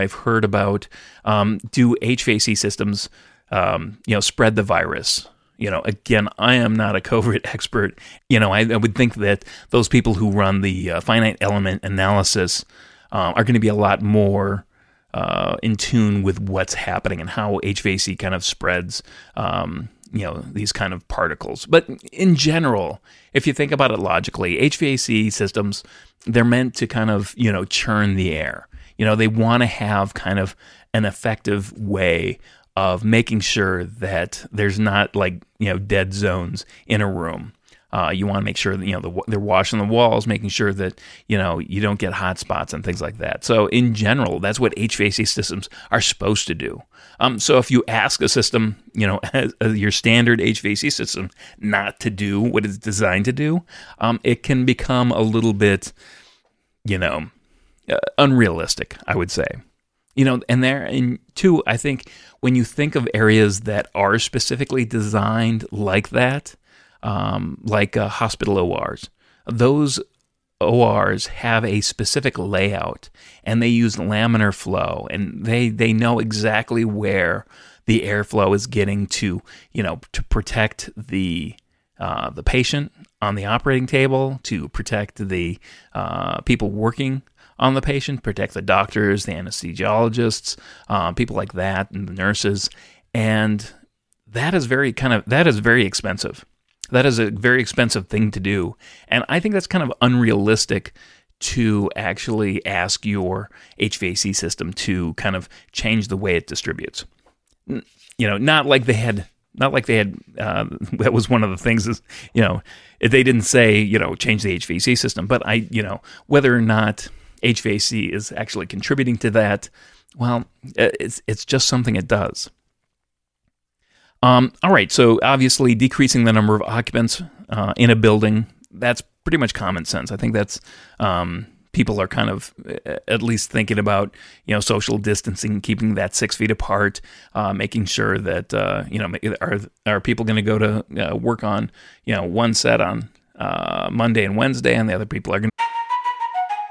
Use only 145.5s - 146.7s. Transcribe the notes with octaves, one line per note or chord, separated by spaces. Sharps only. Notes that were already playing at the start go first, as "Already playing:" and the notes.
A#5
A#5
B5
B5
A#5
F#5
G#5